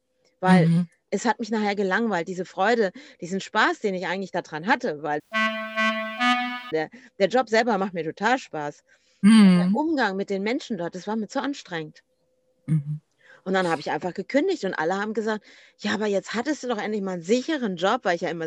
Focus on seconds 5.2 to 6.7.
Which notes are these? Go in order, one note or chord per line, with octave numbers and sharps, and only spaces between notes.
A3
A3
B3